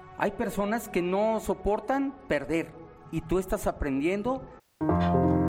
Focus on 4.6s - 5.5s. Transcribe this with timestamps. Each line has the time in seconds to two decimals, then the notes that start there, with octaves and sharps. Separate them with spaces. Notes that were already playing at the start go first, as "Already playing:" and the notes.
4.81 D#3
4.89 F2 F3
5.14 C3
5.23 D#3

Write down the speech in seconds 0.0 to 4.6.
Hay personas que no soportan perder y tú estás aprendiendo